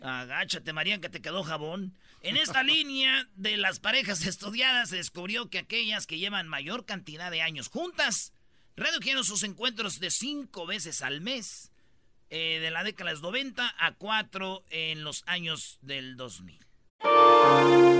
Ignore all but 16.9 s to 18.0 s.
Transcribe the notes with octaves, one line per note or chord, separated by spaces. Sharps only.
D#4 F4 A4 A#4 D5 A6
C#3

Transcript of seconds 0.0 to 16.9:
Agáchate, María, que te quedó jabón. En esta línea de las parejas estudiadas se descubrió que aquellas que llevan mayor cantidad de años juntas redujeron sus encuentros de cinco veces al mes eh, de la década de los 90 a 4 en los años del 2000.